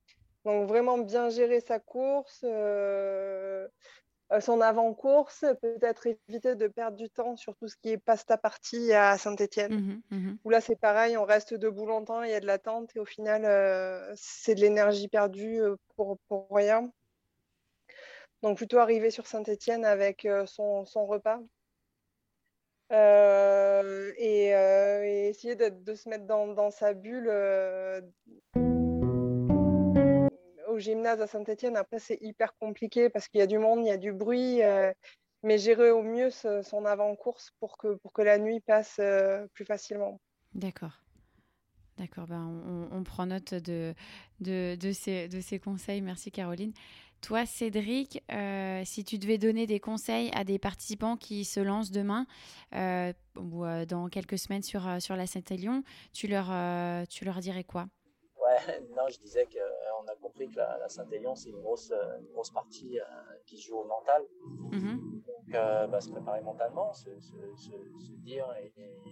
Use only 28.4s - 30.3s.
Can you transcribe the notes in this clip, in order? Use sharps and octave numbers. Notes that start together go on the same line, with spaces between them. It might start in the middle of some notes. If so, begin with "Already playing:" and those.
E2 B3
B2
F#2 D4
C#3 C#4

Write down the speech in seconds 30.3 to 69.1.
au gymnase à Saint-Etienne. Après, c'est hyper compliqué parce qu'il y a du monde, il y a du bruit, mais gérer au mieux son avant-course pour que, pour que la nuit passe plus facilement. D'accord. D'accord, ben on, prend note de, de, ces, de ces conseils. Merci Caroline. Toi, Cédric, euh, si tu devais donner des conseils à des participants qui se lancent demain euh, ou euh, dans quelques semaines sur, sur la Saint-Élion, tu leur, tu leur dirais quoi? Ouais, non, je disais qu'on a compris que la, Saint-Élion, c'est une grosse, une grosse partie qui joue au mental. Mm-hmm. Donc, bah, se préparer mentalement, se, se, se, dire et,